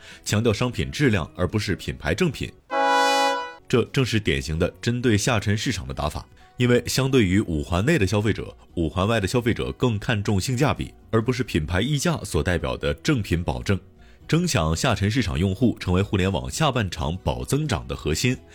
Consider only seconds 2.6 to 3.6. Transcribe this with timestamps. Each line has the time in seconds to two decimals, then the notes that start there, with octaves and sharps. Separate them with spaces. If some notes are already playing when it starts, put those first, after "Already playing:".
2.72 C#4 E4 B4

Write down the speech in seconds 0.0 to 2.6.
强调商品质量而不是品牌正品。